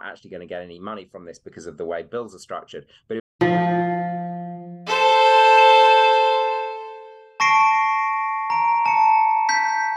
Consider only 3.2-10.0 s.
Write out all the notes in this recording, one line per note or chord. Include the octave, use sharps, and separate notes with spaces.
F3
A4 C5
A5 C#6 A#6 C7 D7
A#5 D7
A5 C#7
G6 B6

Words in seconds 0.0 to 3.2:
actually going to get any money from this because of the way bills are structured, but it